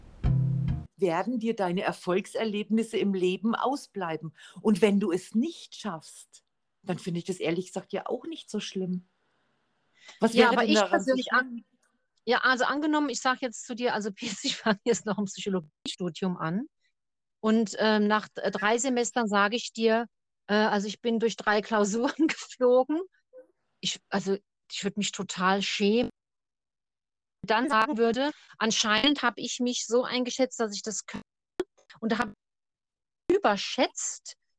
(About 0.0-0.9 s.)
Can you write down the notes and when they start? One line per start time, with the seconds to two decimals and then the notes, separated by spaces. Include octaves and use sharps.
0.24 C3 E3
0.68 D#2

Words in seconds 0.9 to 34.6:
werden dir deine Erfolgserlebnisse im Leben ausbleiben. Und wenn du es nicht schaffst, dann finde ich das ehrlich gesagt ja auch nicht so schlimm. Was ja, aber ich persönlich an, ja, also angenommen, ich sage jetzt zu dir, also ich fange jetzt noch ein Psychologiestudium an und ähm, nach drei Semestern sage ich dir, äh, also ich bin durch drei Klausuren geflogen ich, also ich würde mich total schämen, dann sagen würde, anscheinend habe ich mich so eingeschätzt, dass ich das könnte und habe überschätzt